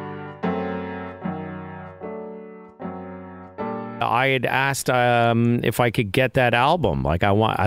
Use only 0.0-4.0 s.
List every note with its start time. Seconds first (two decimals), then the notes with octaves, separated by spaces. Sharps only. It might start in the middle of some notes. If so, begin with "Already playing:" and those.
Already playing: G2 D3 G3 D4 F#4
0.43 F#2 F#3 A3 C4
1.22 F#2 D#3 F#3
2.01 F#3 A3 D4
2.80 F#2 F#3 C4
3.58 A#2 G3 D4 A4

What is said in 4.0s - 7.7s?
I had asked um, if I could get that album. Like I want, I